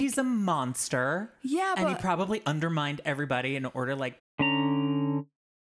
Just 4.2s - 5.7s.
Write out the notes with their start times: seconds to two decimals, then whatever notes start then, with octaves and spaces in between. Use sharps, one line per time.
4.39 D3 C#4 A#5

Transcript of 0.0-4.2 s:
he's a monster. Yeah, and he probably undermined everybody in order to like